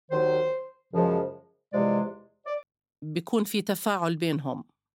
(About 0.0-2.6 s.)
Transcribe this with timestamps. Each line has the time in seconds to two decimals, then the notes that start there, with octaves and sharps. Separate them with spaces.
0.10 D#2 D#3 F#3 C5
0.91 F#2 C#3 F3 G#3
1.72 E2 C3 F3 G#3 D5
2.46 D5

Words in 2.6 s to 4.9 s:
بيكون في تفاعل بينهم.